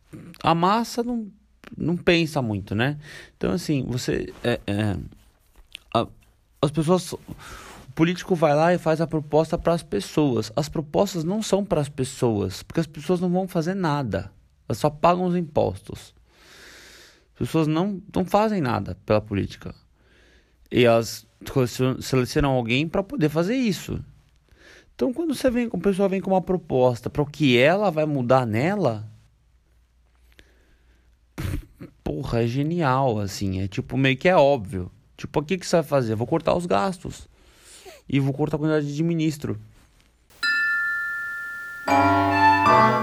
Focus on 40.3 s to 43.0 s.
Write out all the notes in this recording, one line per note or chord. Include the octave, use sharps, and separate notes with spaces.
F6 A6 E7
G2 C#4 G#5 D7
A5
B2 A3 D6